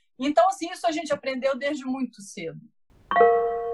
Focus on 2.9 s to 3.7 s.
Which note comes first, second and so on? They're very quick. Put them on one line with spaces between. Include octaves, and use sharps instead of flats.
C#6 F5 A#4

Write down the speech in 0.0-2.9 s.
Então, assim, isso a gente aprendeu desde muito cedo.